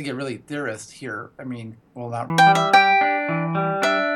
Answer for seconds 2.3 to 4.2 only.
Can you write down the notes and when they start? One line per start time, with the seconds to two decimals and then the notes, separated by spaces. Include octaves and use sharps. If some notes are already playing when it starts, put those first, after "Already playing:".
Already playing: E3
2.38 G5
2.47 G3
2.55 E5
2.73 G4 G5
3.01 D4
3.29 E3
3.55 G3
3.82 D4 E5